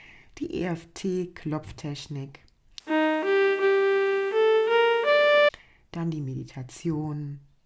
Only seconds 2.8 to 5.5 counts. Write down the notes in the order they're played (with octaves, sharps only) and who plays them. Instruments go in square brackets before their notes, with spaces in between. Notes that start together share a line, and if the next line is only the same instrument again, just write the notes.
[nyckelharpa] D#4
G4
G4
A4
A#4
D5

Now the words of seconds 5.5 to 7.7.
dann die Meditation